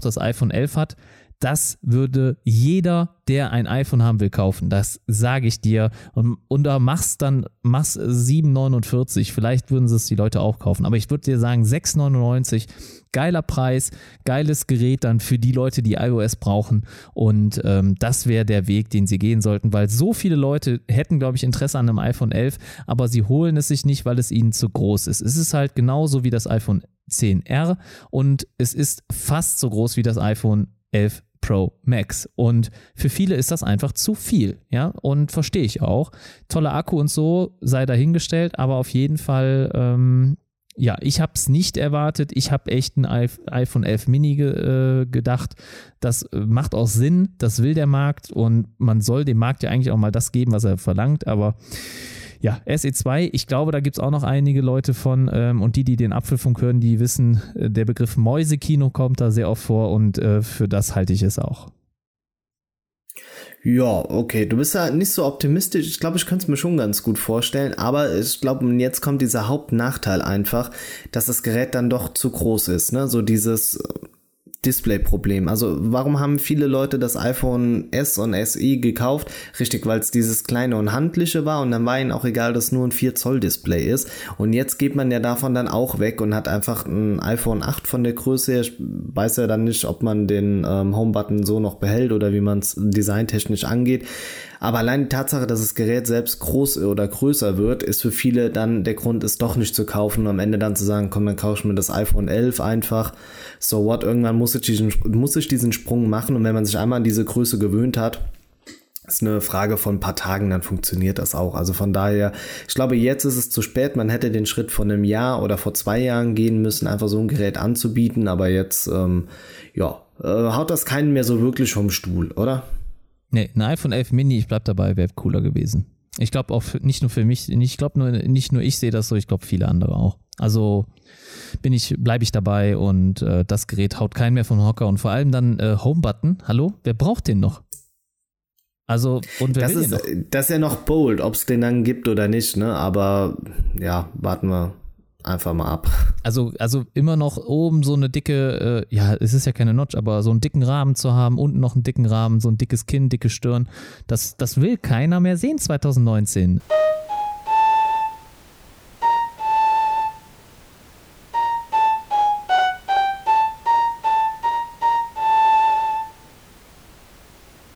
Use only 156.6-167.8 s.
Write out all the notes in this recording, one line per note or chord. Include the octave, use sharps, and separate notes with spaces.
D#5
G#5
A5
A#5
A5
A#5
A5
G#5
F#5
G5
A5
A#5
A5
A#5
A#5
A5